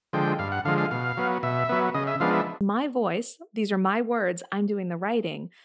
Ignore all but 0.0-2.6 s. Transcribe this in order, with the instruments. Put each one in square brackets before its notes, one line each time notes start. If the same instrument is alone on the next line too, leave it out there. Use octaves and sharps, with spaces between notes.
[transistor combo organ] D3 F3 G#3 G5
G2 F5
F#5
D3 F3 G#3 F5
F5
B2 F5
F#3 B3
B2 E5
F#3 B3
C#3 D#5
E5
F3 G#3 B3 D4 F5
E5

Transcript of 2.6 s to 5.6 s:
my voice. These are my words. I'm doing the writing,